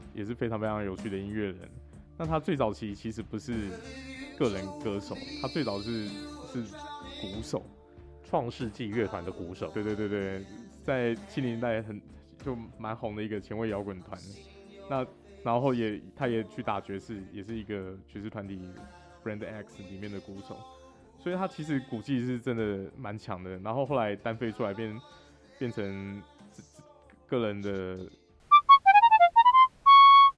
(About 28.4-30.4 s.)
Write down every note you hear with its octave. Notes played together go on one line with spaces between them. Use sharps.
D6
C#6
G5
G#5
A#5
A5
F5
A#5
B5
C6
C#6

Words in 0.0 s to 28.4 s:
也是非常非常有趣的音乐人。那他最早期其实不是个人歌手，他最早是是鼓手，创世纪乐团的鼓手。对对对对，在七零年代很就蛮红的一个前卫摇滚团。那然后也他也去打爵士，也是一个爵士团体 Brand X 里面的鼓手，所以他其实鼓技是真的蛮强的。然后后来单飞出来变变成个人的